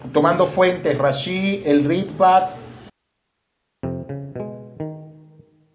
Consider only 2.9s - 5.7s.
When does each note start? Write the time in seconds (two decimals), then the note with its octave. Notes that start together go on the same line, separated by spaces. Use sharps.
3.83 F2 C3
4.09 C#3
4.36 B2 G#3
4.80 D#3